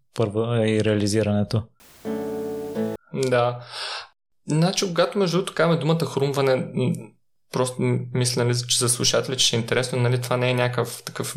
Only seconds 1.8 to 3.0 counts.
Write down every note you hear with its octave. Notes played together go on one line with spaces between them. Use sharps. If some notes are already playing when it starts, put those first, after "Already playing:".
F#2 D3 A3
A2 E3 A3